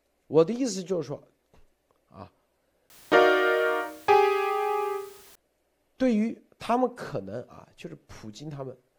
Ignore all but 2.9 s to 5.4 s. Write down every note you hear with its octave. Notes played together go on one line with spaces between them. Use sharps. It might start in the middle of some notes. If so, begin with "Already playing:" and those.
D#4 F#4 A#4 D5 F5
G4 G#4 G#5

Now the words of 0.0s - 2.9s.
我的意思就是说，啊，